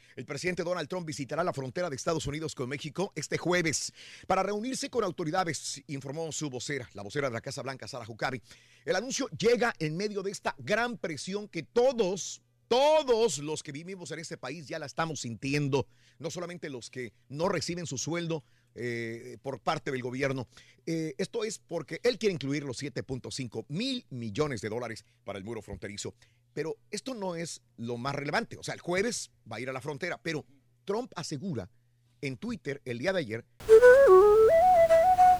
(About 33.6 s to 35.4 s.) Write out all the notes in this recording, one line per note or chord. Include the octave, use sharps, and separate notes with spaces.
A4
B4
C#5
F#4
G#4
A4
E5
F#5
E5
E5
F#5
F#5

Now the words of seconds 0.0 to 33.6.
El presidente Donald Trump visitará la frontera de Estados Unidos con México este jueves para reunirse con autoridades, informó su vocera, la vocera de la Casa Blanca, Sara Huckabee. El anuncio llega en medio de esta gran presión que todos todos los que vivimos en este país ya la estamos sintiendo, no solamente los que no reciben su sueldo, eh, por parte del gobierno. Eh, esto es porque él quiere incluir los 7.5 mil millones de dólares para el muro fronterizo. Pero esto no es lo más relevante. O sea, el jueves va a ir a la frontera, pero Trump asegura en Twitter el día de ayer